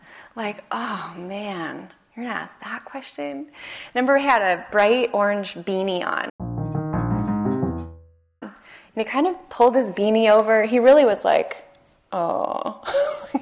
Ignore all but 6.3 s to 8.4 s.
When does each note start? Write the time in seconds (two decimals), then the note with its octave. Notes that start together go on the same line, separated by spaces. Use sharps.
6.40 A#1
6.58 D#3
6.75 D#3
6.93 A#1
7.11 G#2
7.27 G#2
7.45 C3
7.63 E2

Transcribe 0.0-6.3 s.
Like, oh man, you're gonna ask that question? Remember, he had a bright orange beanie on.